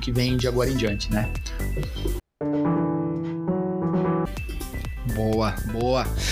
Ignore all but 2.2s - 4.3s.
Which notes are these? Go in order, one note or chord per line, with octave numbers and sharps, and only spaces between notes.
D3
D3
E3
E3
F#3
E3
F#3
E3